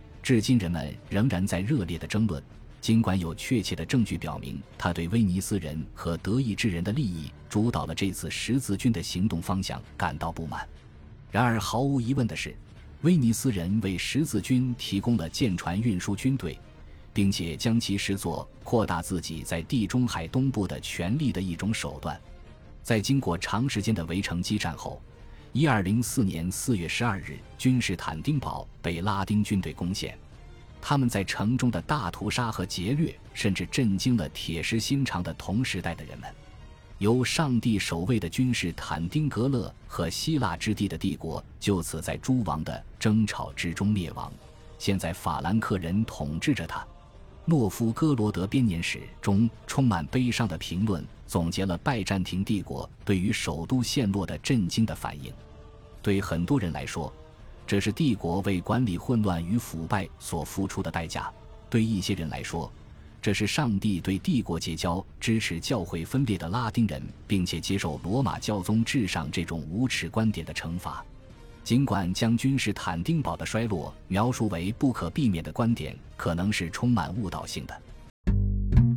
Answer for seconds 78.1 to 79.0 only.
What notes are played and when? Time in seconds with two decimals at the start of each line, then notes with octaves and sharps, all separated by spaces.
78.27 G1
78.72 B2 A#3